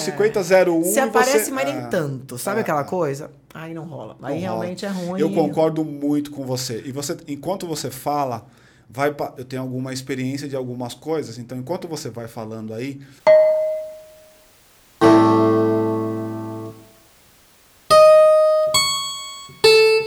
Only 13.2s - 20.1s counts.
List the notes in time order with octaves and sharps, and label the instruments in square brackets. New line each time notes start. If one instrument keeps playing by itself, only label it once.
[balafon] D#5
[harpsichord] A2 C3 G3 A3
D#5
C#6
A4